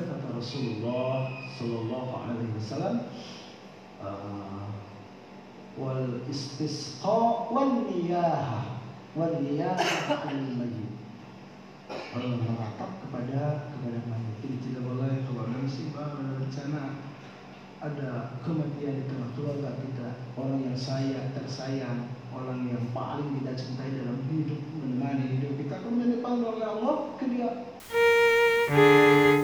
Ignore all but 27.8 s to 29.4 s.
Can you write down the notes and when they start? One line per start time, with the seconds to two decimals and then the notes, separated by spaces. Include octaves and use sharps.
27.93 A#4
28.71 D3 G#4